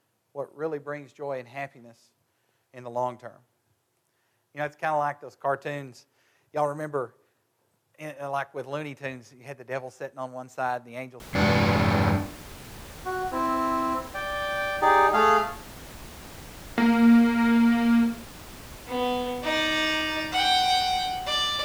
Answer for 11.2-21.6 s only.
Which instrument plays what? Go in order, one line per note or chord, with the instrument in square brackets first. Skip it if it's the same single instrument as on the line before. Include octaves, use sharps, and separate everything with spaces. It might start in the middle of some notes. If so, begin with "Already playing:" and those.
[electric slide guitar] E2 G2 D4
[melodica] F#4
C4 E4
D5 G5
D#4 G4 G#4 D5
A3 G#4 F5
[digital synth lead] A#3
[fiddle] B3
D#4 D5
F#5 G5
D5